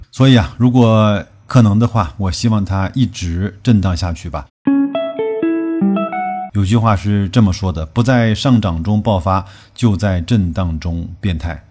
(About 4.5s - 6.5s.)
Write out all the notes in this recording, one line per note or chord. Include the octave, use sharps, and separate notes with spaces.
C#4
E5
A4
E4
G3
E5
F#5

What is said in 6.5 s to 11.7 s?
有句话是这么说的：不在上涨中爆发，就在震荡中变态。